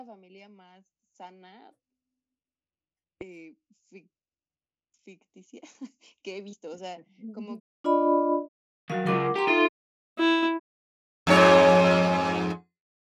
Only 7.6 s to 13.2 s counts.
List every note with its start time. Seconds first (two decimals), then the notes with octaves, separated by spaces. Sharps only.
7.84 D4 F4 D5 D#5 B5
8.90 D#3 F#3 F#4 F5
9.06 C#2 F4 A#4 F#5 D6
9.36 G4 G5 A#5 C6
9.47 D#4 F4 A4 E5 C6
10.19 E4
11.27 F2 G#2 C#5